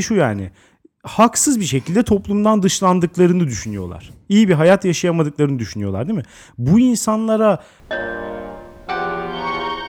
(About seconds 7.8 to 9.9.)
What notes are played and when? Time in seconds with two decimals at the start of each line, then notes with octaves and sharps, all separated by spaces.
7.91 G2 A#2 C#5 D#5
8.89 E2 F3 G4 F#5
9.30 A#5 C#6 G6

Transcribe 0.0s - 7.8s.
şu yani. Haksız bir şekilde toplumdan dışlandıklarını düşünüyorlar. İyi bir hayat yaşayamadıklarını düşünüyorlar değil mi? Bu insanlara